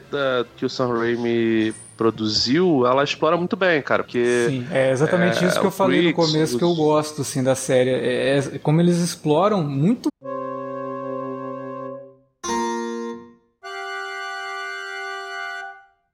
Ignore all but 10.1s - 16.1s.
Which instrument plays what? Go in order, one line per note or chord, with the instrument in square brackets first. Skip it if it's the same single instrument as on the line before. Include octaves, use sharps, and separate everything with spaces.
[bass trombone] C3 [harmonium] C5 C#5
[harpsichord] A#3 F4
[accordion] G4 F5 F#6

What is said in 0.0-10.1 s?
da, que o Sam Raimi produziu, ela explora muito bem, cara, porque... Sim, é exatamente é, isso que eu falei no começo os... que eu gosto, assim, da série. É, é, como eles exploram muito